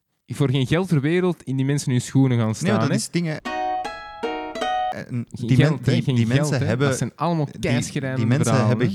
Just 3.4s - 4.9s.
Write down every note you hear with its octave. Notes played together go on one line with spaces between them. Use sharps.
D#4 F#4 C#5 D#5 F#5
E5 G#5
D#4 F#4 A#4
E5
D#5 F#5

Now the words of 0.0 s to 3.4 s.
voor geen geld ter wereld in die mensen hun schoenen gaan Nee, staan, want dat hè. is dingen.